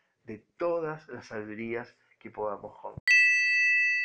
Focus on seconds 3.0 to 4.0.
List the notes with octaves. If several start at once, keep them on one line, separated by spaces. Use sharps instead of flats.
B6 E7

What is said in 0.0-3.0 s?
de todas las sabidurías que podamos